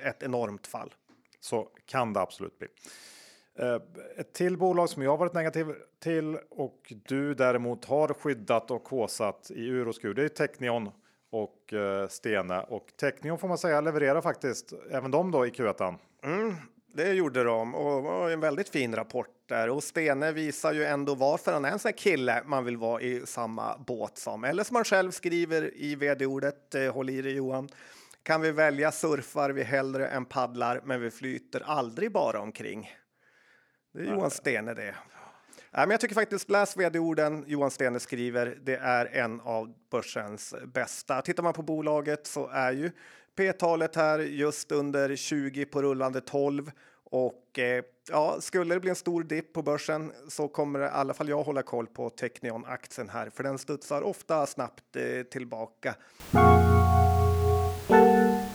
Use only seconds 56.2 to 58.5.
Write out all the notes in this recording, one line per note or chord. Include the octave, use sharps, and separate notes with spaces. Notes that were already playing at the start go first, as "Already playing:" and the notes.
F2 A#2 G#4 F5 F#5 C#6
G3 A#3 A4 F#5 A5